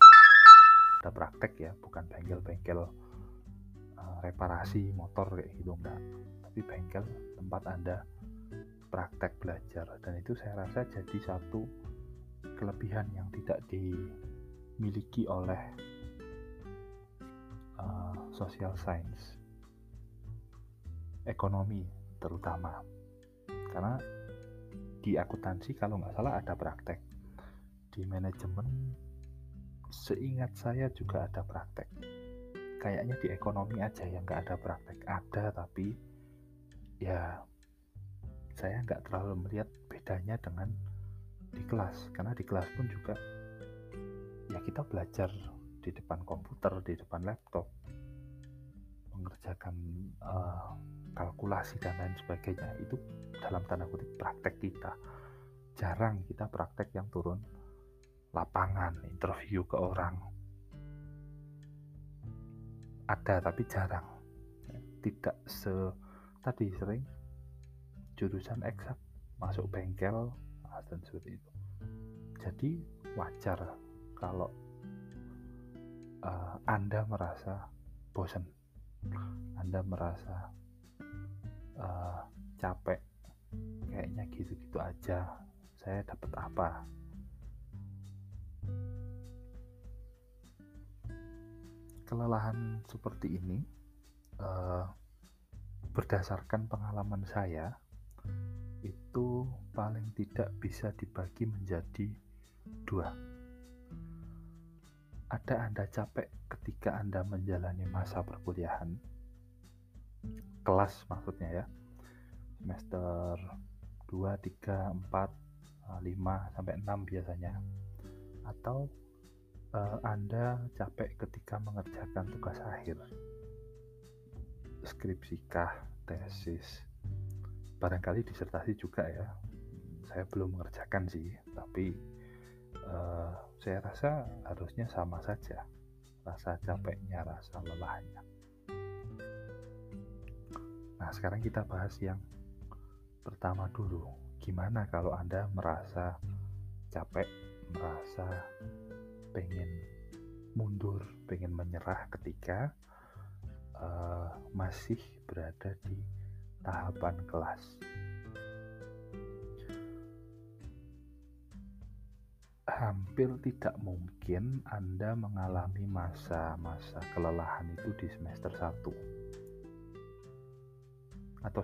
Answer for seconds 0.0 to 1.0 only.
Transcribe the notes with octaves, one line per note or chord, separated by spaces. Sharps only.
E6
A6
G#6
A6
E6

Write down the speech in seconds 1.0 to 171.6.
ada praktek ya bukan bengkel-bengkel uh, reparasi motor kayak gitu enggak. Tapi bengkel tempat anda praktek belajar dan itu saya rasa jadi satu kelebihan yang tidak dimiliki oleh uh, social science ekonomi terutama. Karena di akuntansi kalau nggak salah ada praktek di manajemen seingat saya juga ada praktek. Kayaknya di ekonomi aja yang nggak ada praktek. Ada tapi ya saya nggak terlalu melihat bedanya dengan di kelas karena di kelas pun juga ya kita belajar di depan komputer di depan laptop mengerjakan uh, kalkulasi dan lain sebagainya. Itu dalam tanda kutip praktek kita. Jarang kita praktek yang turun lapangan interview ke orang. Ada tapi jarang. Tidak se tadi sering jurusan eksak masuk bengkel dan seperti itu. Jadi wajar kalau uh, anda merasa bosan anda merasa uh, capek. Kayaknya gitu-gitu aja. Saya dapat apa? Kelelahan seperti ini uh, berdasarkan pengalaman saya itu paling tidak bisa dibagi menjadi dua. Ada Anda capek ketika Anda menjalani masa perkuliahan? Kelas maksudnya ya. Semester 2, 3, 4, 5 sampai 6 biasanya. Atau uh, Anda capek ketika mengerjakan tugas akhir? Skripsikah, tesis barangkali disertasi juga ya. Saya belum mengerjakan sih tapi uh, saya rasa harusnya sama saja. Rasa capeknya, rasa lelahnya. Nah sekarang kita bahas yang pertama dulu. Gimana kalau Anda merasa capek merasa pengen mundur, pengen menyerah ketika uh, masih berada di tahapan kelas. Hampir tidak mungkin Anda mengalami masa-masa kelelahan itu di semester 1 atau